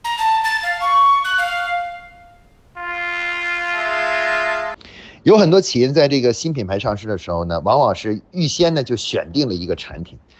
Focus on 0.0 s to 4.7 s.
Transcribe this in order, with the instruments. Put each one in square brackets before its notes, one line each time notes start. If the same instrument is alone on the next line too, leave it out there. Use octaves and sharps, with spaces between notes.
[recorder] A#5
A5
A6
F5
C#6
F#6
F5
[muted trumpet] F4
[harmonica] G#3 E5 A5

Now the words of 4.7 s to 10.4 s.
有很多企业在这个新品牌上市的时候呢，往往是预先呢就选定了一个产品，